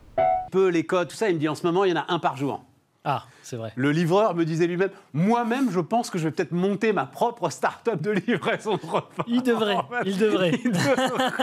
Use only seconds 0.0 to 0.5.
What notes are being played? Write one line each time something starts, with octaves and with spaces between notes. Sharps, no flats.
E5 F#5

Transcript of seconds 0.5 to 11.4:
peu les codes, tout ça. Il me dit, en ce moment, il y en a un par jour. Ah, c'est vrai. Le livreur me disait lui-même, moi-même, je pense que je vais peut-être monter ma propre start-up de livraison de repas. Il devrait, il devrait.